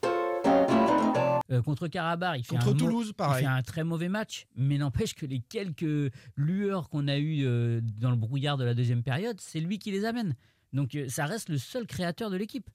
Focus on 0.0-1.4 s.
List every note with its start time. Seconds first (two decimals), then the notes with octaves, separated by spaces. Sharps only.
0.03 F4 A4 C5 C#5
0.44 F#3 C4 C#4 G4 D#5 F5
0.68 G3 A3 A#3 C#4 E4 F4
0.86 A3 B3 C4 D4 D#4
0.98 A3 C4 D#4
1.14 C3 F3 C#5 D5 A5